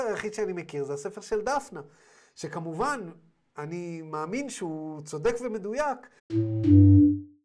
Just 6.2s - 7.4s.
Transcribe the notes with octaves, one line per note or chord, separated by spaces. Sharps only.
A2
G2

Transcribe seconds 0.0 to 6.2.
היחיד שאני מכיר זה הספר של דפנה, שכמובן, אני מאמין שהוא צודק ומדויק,